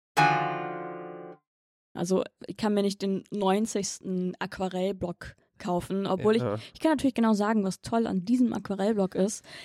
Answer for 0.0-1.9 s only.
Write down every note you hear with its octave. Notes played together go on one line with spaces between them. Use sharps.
D3 D#3 F3 F4 F#4 G#5